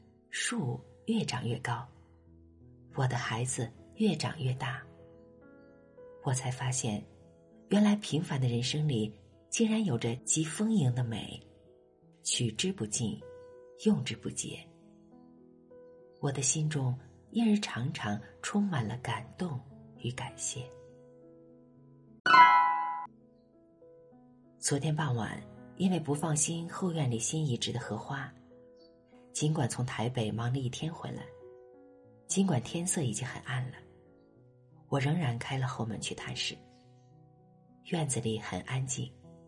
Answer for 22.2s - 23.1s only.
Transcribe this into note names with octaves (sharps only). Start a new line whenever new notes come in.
G#5 B5 C6 E6 F#6